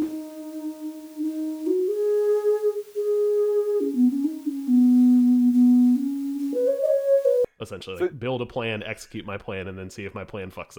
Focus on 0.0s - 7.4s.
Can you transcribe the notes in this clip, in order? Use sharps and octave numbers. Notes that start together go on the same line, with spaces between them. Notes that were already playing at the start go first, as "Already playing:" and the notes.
Already playing: D#4
D#4
F#4
G#4
G#4
C#4
B3
C#4
D#4
C#4
B3
B3
C#4
C#4
B4
C#5
D#5
C#5
B4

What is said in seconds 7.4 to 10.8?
essentially like, build a plan, execute my plan, and then see if my plan fucks